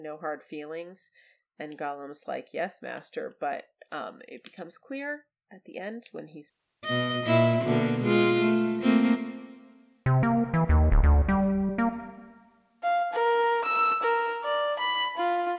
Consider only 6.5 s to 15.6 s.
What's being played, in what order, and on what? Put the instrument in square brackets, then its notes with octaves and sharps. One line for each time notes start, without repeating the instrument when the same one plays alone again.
[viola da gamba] B2 D#5
A#2 E4
B2 D3 A#3
G#3 F4
A3
A3 A#3 C4
[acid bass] C3
A#3
E3
D#2
D1
D2
G3
A#3
[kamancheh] F5
A#4
E6
A#4
D5
B5
F4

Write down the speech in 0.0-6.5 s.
No hard feelings." And Gollum's like, "Yes, master," but um, it becomes clear at the end when he's